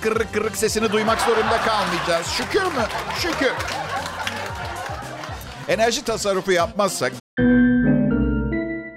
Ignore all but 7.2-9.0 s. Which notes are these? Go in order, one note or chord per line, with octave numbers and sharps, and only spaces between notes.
A1 B2 E3 B3 G6 A6
D3 G#3 B3 C4 D4
B1 C3 A3 A#4 F6
E4 B6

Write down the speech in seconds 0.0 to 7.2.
kırık kırık sesini duymak zorunda kalmayacağız. Şükür mü? Şükür. Enerji tasarrufu yapmazsak